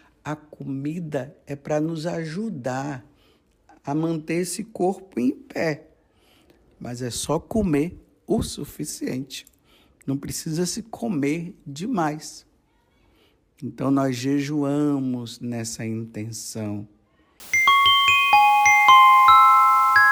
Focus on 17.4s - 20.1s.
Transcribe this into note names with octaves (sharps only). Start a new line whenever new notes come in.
C7
C#6
G7
D#7
G#5
C7
C6
E6
G#6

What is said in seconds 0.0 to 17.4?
A comida é para nos ajudar a manter esse corpo em pé. Mas é só comer o suficiente. Não precisa se comer demais. Então nós jejuamos nessa intenção